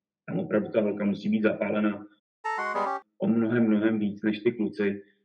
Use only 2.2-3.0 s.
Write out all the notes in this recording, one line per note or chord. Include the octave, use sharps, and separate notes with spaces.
A4 A5 A#5
G#3 F#4 F#5 C6
G3 G#3 B3 G#4
C#4 G4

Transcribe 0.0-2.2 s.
Tam opravdu ta holka musí být zapálena